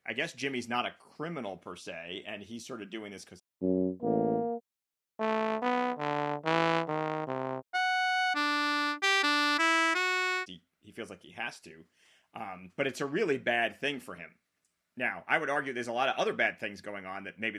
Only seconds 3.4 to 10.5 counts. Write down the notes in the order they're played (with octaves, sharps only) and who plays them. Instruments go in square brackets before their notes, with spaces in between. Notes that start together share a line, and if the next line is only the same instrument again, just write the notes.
[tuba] F#2
[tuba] A1 [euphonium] A#3
[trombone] A3
B3
D3
E3
D#3
C3
[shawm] F#5
D4
G4
D4
E4
F#4